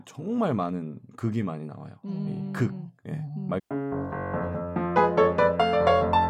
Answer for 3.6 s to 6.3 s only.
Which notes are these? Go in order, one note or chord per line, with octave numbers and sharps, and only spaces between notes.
C#3
F#1
F#1
F2
F2
F3
G#3 G#4 B4
F2 A4 C#5
F2 B4 D5
A3 F5
D5
F1
C#5 F5
F2
A5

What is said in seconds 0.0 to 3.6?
정말 많은 극이 많이 나와요. 음. 극. 예. 음. 말